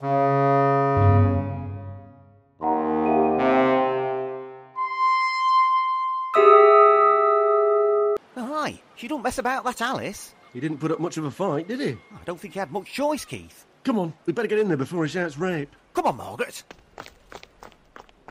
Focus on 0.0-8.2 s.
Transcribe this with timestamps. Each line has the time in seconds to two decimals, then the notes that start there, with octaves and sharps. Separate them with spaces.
0.01 C#3
0.96 G2 B3
2.61 D#2 F#5 A#5 C6
3.06 G4 E5 F5 D#7
3.38 C3
4.77 C6
6.34 G4 G#4 E5 D#6 E6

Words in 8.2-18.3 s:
Aye, she don't mess about that Alice. He didn't put up much of a fight, did he? I don't think he had much choice, Keith. Come on, we better get in there before he shouts rape. Come on, Margaret.